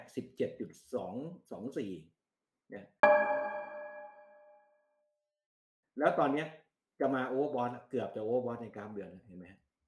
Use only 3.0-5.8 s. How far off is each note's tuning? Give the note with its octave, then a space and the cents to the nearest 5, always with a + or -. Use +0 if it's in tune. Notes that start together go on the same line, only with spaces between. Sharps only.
D5 +30 G#5 +0